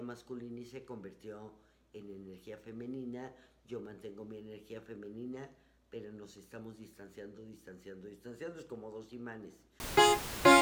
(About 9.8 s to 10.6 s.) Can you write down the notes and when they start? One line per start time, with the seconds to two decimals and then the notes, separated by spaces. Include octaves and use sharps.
9.97 F4 G#4
10.45 C#4 F4